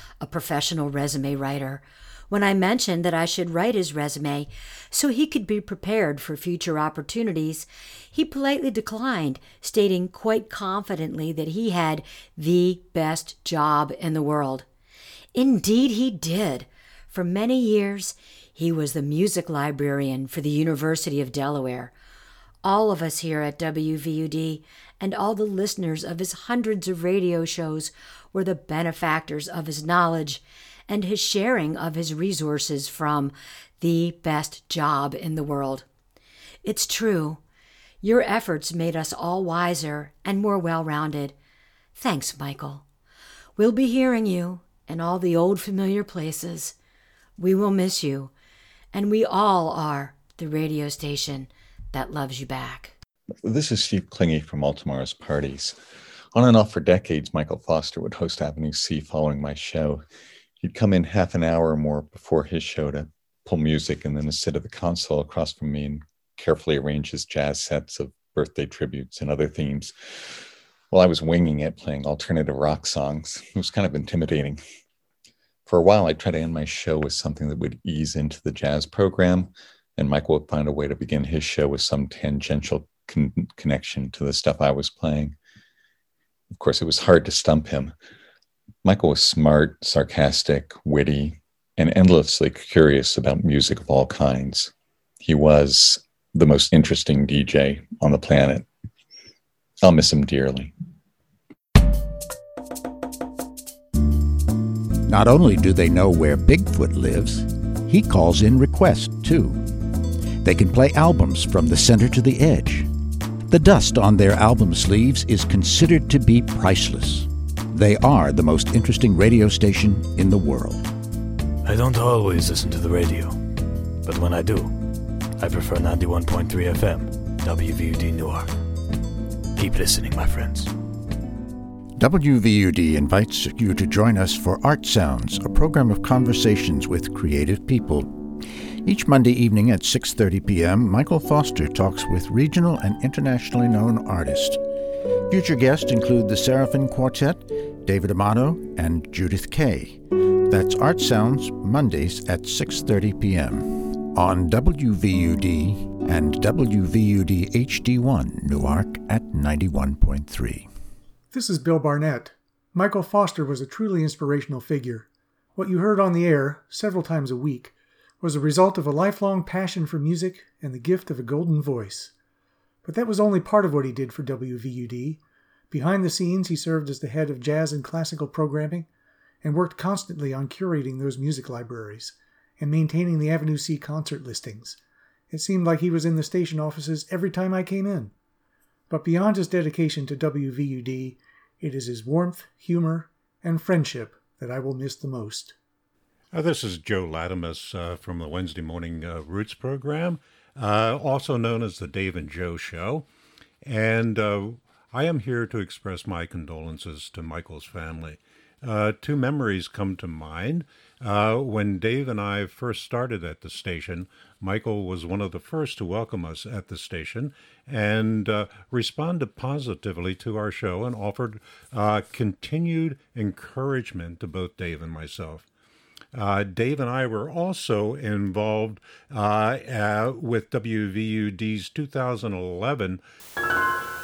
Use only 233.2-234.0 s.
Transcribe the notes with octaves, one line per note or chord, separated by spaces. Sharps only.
G#6
E6
F#6
C6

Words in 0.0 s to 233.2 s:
a professional resume writer. When I mentioned that I should write his resume so he could be prepared for future opportunities, he politely declined, stating quite confidently that he had the best job in the world. Indeed, he did. For many years, he was the music librarian for the University of Delaware. All of us here at WVUD and all the listeners of his hundreds of radio shows were the benefactors of his knowledge and his sharing of his resources from the best job in the world. It's true. Your efforts made us all wiser and more well rounded. Thanks, Michael. We'll be hearing you in all the old familiar places. We will miss you, and we all are the radio station that loves you back. This is Steve Klinge from All Tomorrow's Parties. On and off for decades, Michael Foster would host Avenue C following my show. He'd come in half an hour or more before his show to pull music and then to sit at the console across from me and carefully arrange his jazz sets of birthday tributes and other themes. While I was winging it, playing alternative rock songs, it was kind of intimidating. For a while, I'd try to end my show with something that would ease into the jazz program, and Michael would find a way to begin his show with some tangential con- connection to the stuff I was playing. Of course, it was hard to stump him. Michael was smart, sarcastic, witty, and endlessly curious about music of all kinds. He was the most interesting DJ on the planet. I'll miss him dearly. Not only do they know where Bigfoot lives, he calls in requests too. They can play albums from the center to the edge. The dust on their album sleeves is considered to be priceless. They are the most interesting radio station in the world. I don't always listen to the radio, but when I do, I prefer 91.3 FM, WVUD Newark. Keep listening, my friends. WVUD invites you to join us for Art Sounds, a program of conversations with creative people. Each Monday evening at 6:30 p.m., Michael Foster talks with regional and internationally known artists. Future guests include the Seraphim Quartet, David Amato, and Judith Kay. That's Art Sounds Mondays at 6:30 p.m. on WVUD and WVUD HD1 Newark at 91.3. This is Bill Barnett. Michael Foster was a truly inspirational figure. What you heard on the air, several times a week, was a result of a lifelong passion for music and the gift of a golden voice. But that was only part of what he did for WVUD. Behind the scenes, he served as the head of jazz and classical programming and worked constantly on curating those music libraries and maintaining the Avenue C concert listings. It seemed like he was in the station offices every time I came in. But beyond his dedication to WVUD, it is his warmth, humor, and friendship that I will miss the most. Uh, this is Joe Latimus uh, from the Wednesday Morning uh, Roots program, uh, also known as the Dave and Joe Show. And uh, I am here to express my condolences to Michael's family. Uh, two memories come to mind. Uh, when Dave and I first started at the station, Michael was one of the first to welcome us at the station and uh, responded positively to our show and offered uh, continued encouragement to both Dave and myself. Uh, Dave and I were also involved uh, uh, with WVUD's 2011